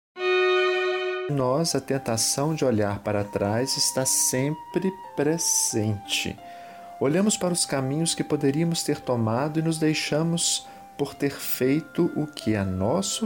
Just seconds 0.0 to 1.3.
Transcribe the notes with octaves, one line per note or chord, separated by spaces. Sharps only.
F#4 D#5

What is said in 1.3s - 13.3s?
nós, a tentação de olhar para trás está sempre presente. Olhamos para os caminhos que poderíamos ter tomado e nos deixamos por ter feito o que, a nosso